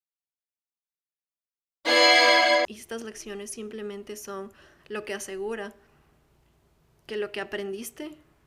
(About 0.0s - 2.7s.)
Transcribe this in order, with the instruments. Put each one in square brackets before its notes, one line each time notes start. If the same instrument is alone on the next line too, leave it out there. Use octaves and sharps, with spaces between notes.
[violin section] B3 E4 D5 G#6 C7 C#7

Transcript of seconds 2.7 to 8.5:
y estas lecciones simplemente son lo que asegura que lo que aprendiste